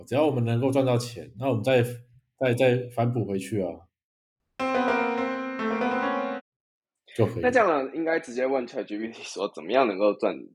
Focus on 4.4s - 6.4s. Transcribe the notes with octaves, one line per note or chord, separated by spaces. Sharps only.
C4
B3
A#3
C4
A3
A#3
B3
C4
C#4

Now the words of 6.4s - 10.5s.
就可以。那这样应该直接问 ChatGPT 说，怎么样能够赚